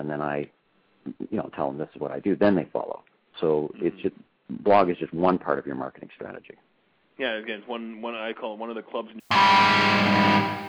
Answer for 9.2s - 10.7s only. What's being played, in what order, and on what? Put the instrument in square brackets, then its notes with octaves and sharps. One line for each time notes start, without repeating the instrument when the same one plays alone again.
[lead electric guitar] G#2 G3